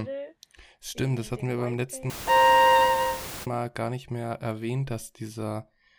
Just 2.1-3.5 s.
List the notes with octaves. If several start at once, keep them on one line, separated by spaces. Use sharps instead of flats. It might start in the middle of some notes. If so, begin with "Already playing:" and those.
C5 A#5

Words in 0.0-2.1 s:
wurde. Stimmt, Wegen das hatten wir beim letzten.